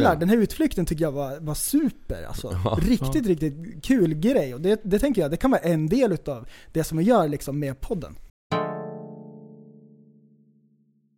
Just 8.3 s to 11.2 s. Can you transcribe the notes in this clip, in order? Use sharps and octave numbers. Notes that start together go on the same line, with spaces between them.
D3 F3 G#3 A3 A4 G5